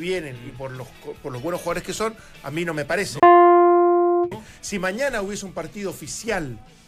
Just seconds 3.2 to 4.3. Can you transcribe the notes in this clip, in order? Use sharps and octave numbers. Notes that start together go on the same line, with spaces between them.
F4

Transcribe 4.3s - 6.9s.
¿No? Si mañana hubiese un partido oficial